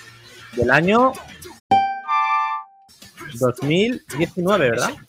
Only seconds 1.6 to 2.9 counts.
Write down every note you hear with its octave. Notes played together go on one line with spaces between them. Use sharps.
G5
A5 C6 D6